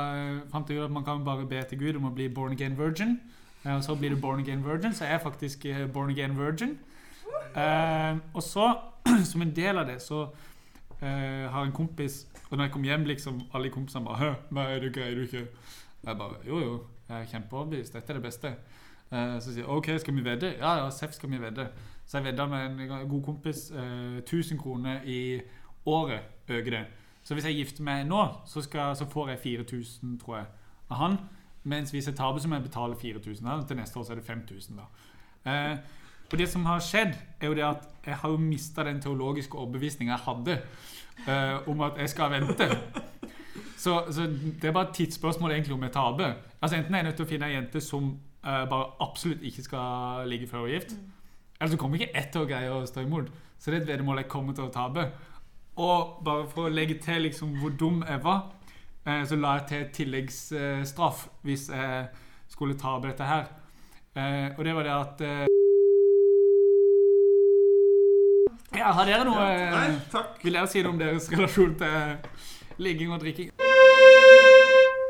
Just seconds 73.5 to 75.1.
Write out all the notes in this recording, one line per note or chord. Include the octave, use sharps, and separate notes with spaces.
C5